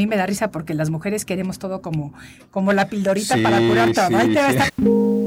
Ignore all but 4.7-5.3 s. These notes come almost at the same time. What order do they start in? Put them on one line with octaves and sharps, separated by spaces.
C4 G#3 A#4